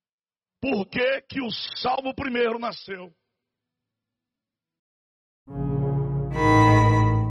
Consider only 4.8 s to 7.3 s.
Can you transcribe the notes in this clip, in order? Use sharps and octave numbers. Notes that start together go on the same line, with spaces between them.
A#1 C#3
A1 G#2 D#3 B5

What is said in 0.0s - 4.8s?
por que, que o Salmo primeiro nasceu.